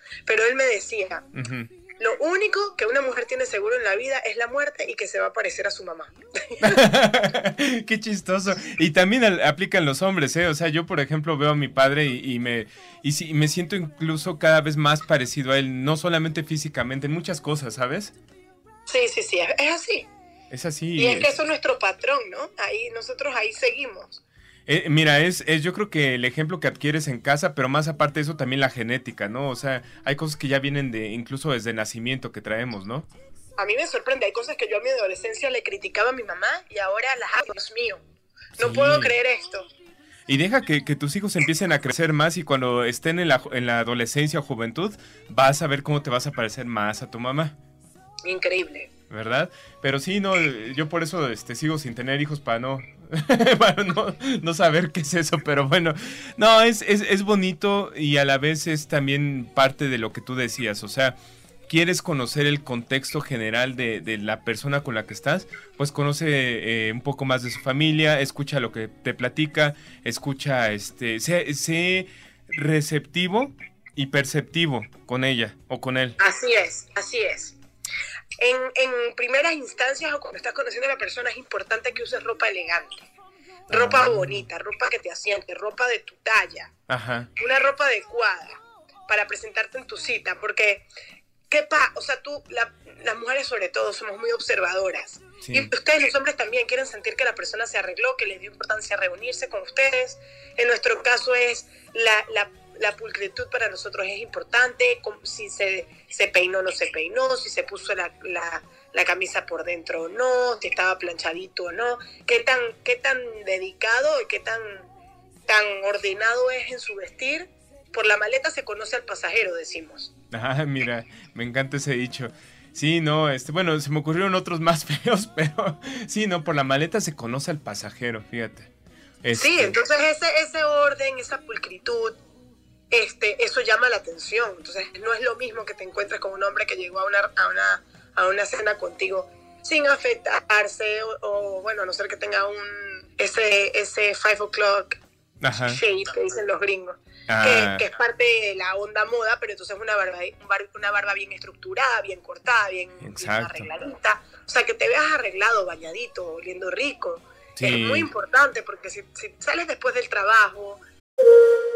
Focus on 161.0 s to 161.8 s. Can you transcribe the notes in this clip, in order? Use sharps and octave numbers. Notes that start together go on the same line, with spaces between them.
C5
A#4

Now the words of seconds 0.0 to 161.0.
Pero él me decía Lo único que una mujer tiene seguro en la vida es la muerte y que se va a parecer a su mamá. Qué chistoso. Y también aplican los hombres, ¿eh? O sea, yo, por ejemplo, veo a mi padre y, me, y, me siento incluso cada vez más parecido a él, no solamente físicamente, en muchas cosas, ¿sabes? Sí, sí, sí, es así. Es así. Y es, que eso es nuestro patrón, ¿no? Ahí, nosotros ahí seguimos. Eh, mira, es, es, yo creo que el ejemplo que adquieres en casa, pero más aparte de eso también la genética, ¿no? O sea, hay cosas que ya vienen de, incluso desde nacimiento que traemos, ¿no? A mí me sorprende, hay cosas que yo a mi adolescencia le criticaba a mi mamá y ahora las hago, Dios mío. No puedo creer esto. Y deja que, tus hijos empiecen a crecer más y cuando estén en la, en la adolescencia o juventud, vas a ver cómo te vas a parecer más a tu mamá. Increíble. ¿Verdad? Pero sí, no, yo por eso este, sigo sin tener hijos para no, no, saber qué es eso, pero bueno, no, es, es, bonito y a la vez es también parte de lo que tú decías, o sea, quieres conocer el contexto general de, la persona con la que estás, pues conoce eh, un poco más de su familia, escucha lo que te platica, escucha, este, sé receptivo y perceptivo con ella o con él. Así es, así es. En, en, primeras instancias o cuando estás conociendo a la persona es importante que uses ropa elegante, ropa bonita, ropa que te asiente, ropa de tu talla, una ropa adecuada para presentarte en tu cita, porque ¿qué pa? O sea, tú, las mujeres sobre todo, somos muy observadoras. Y ustedes, los hombres, también quieren sentir que la persona se arregló, que le dio importancia reunirse con ustedes. En nuestro caso es la, la la pulcritud para nosotros es importante, si se, se peinó o no se peinó, si se puso la, camisa por dentro o no, si estaba planchadito o no, qué tan, qué tan dedicado y qué tan, tan ordenado es en su vestir. Por la maleta se conoce al pasajero, decimos. Ah, mira, me encanta ese dicho. Sí, no, este, bueno, se me ocurrieron otros más feos, pero sí, no, por la maleta se conoce al pasajero, fíjate. Sí, este entonces ese, ese orden, esa pulcritud, este, eso llama la atención. Entonces, no es lo mismo que te encuentres con un hombre que llegó a una, a una, a una cena contigo sin afectarse o, bueno, a no ser que tenga un ese ese five o'clock shade que dicen los gringos, ah. que, es parte de la onda moda, pero entonces una barba, una barba bien estructurada, bien cortada, bien, arregladita. O sea, que te veas arreglado, bañadito, oliendo rico. Es muy importante porque si, si sales después del trabajo,